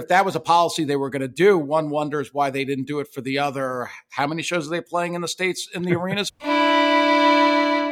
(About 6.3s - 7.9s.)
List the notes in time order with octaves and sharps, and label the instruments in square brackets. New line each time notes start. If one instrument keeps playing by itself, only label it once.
[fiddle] D4 E4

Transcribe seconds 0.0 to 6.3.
If that was a policy they were going to do, one wonders why they didn't do it for the other. How many shows are they playing in the States in the arenas?